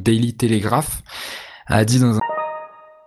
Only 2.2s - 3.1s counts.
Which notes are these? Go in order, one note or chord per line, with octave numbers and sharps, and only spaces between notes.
A#5
D#5
D#6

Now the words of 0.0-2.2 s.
Daily Telegraph, a dit dans